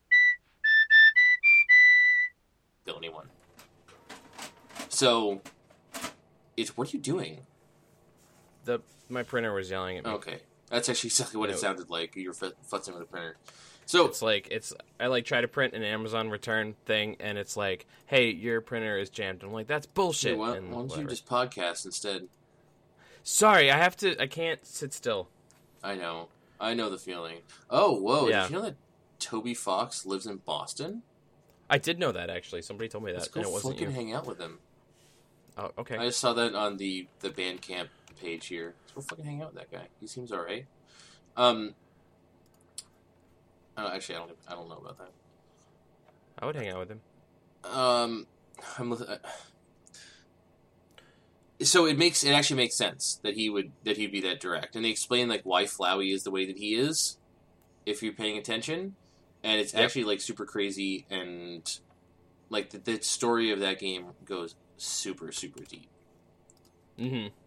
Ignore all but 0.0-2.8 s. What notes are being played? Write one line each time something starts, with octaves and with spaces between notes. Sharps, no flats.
B6
A6
A6
B6
D7
B6